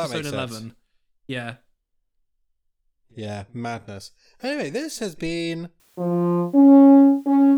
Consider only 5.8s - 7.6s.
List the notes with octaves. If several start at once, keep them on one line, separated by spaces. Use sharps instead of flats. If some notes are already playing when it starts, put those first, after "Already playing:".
F3
C#4
C#4